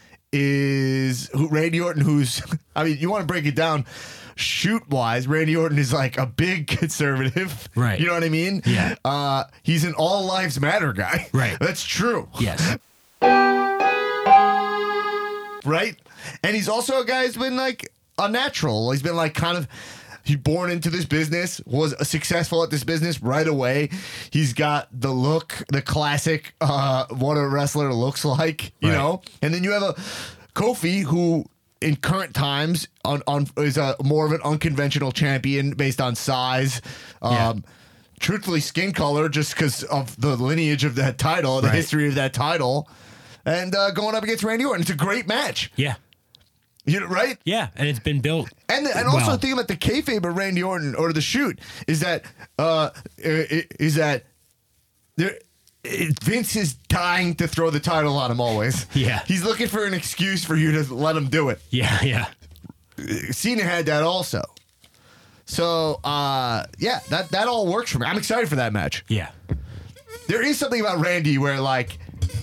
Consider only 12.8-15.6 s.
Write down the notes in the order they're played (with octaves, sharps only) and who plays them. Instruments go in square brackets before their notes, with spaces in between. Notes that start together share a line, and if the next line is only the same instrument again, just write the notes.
[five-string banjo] B3 G#5 [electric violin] G4
[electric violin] G#4 B4 [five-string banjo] G#5
[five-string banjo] G#3 G5 [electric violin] G#4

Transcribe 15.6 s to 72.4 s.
Right? And he's also a guy who's been like unnatural. He's been like kind of He born into this business, was successful at this business right away. He's got the look, the classic uh, what a wrestler looks like, you Right. know. And then you have a Kofi who in current times on, on is a more of an unconventional champion based on size. Yeah. Um truthfully skin color just because of the lineage of that title, the Right. history of that title. And uh, going up against Randy Orton. It's a great match. Yeah. You know, right? Yeah. And it's been built. And and also well. think about the kayfabe of Randy Orton or the shoot is that uh is that there Vince is dying to throw the title on him always. Yeah. He's looking for an excuse for you to let him do it. Yeah. Yeah. Cena had that also. So uh yeah, that that all works for me. I'm excited for that match. Yeah. There is something about Randy where like